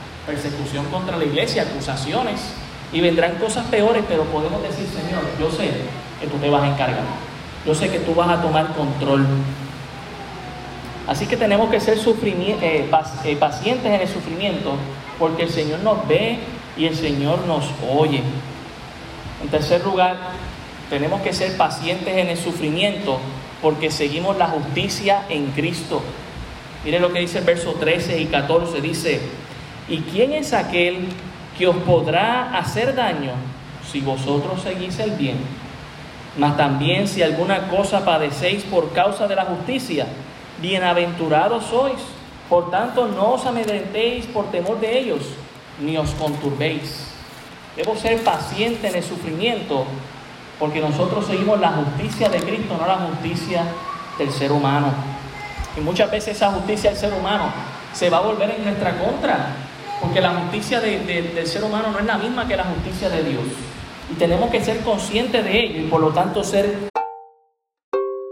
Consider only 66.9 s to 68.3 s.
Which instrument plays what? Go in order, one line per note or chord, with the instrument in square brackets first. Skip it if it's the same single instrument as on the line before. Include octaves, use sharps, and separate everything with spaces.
[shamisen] A#4 G5 A5
[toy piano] G4 [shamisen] C5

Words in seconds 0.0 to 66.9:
Persecución contra la iglesia, acusaciones. Y vendrán cosas peores, pero podemos decir, Señor, yo sé que tú te vas a encargar. Yo sé que tú vas a tomar control. Así que tenemos que ser eh, eh, pacientes en el sufrimiento porque el Señor nos ve y el Señor nos oye. En tercer lugar, tenemos que ser pacientes en el sufrimiento porque seguimos la justicia en Cristo. Mire lo que dice el verso 13 y 14. Dice, ¿y quién es aquel que os podrá hacer daño si vosotros seguís el bien? Mas también si alguna cosa padecéis por causa de la justicia, bienaventurados sois. Por tanto, no os amedrentéis por temor de ellos, ni os conturbéis. Debo ser paciente en el sufrimiento, porque nosotros seguimos la justicia de Cristo, no la justicia del ser humano. Y muchas veces esa justicia del ser humano se va a volver en nuestra contra, porque la justicia del ser humano no es la misma que la justicia de Dios. Y tenemos que ser conscientes de ello y por lo tanto ser